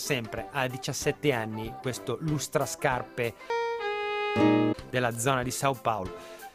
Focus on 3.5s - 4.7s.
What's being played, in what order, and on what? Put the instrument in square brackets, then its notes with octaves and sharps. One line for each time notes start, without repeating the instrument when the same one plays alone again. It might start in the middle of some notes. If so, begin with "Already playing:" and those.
Already playing: [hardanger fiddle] A#4
G#4
[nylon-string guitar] A#2 G#3 D#4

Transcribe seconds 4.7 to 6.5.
della zona di Sao Paulo